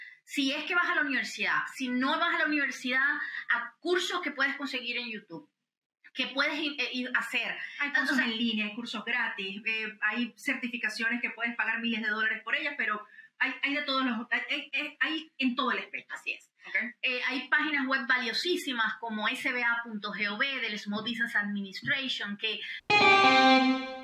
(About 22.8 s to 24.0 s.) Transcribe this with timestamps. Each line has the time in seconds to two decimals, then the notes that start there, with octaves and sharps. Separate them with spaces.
22.90 G#4
23.01 G4
23.13 G4
23.24 C4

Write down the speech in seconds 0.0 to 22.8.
Si es que vas a la universidad, si no vas a la universidad, a cursos que puedes conseguir en YouTube, que puedes ir, eh, hacer. Hay cursos en línea, hay cursos gratis, eh, hay certificaciones que puedes pagar miles de dólares por ellas, pero hay, hay de todos los, hay, hay, en todo el espectro. Así es. Eh, hay páginas web valiosísimas como sba.gov del Small Business Administration que